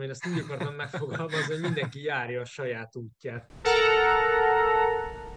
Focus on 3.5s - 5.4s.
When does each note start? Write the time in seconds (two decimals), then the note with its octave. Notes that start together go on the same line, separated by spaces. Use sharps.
3.64 A4 A#4 F#5 A#5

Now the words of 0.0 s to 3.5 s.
Én ezt úgy akartam megfogalmazni, hogy mindenki járja a saját útját.